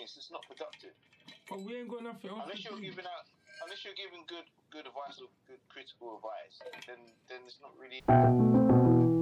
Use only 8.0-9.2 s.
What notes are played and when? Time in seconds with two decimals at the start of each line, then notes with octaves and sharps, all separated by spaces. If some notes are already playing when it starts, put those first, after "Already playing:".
8.08 B2 E5 G5
8.23 B2
8.39 A3
8.54 C4
8.69 B2
8.85 E3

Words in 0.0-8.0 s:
It's just not productive. But we ain't got nothing Unless you're giving out, unless you're giving good, good advice or good critical advice, then then it's not really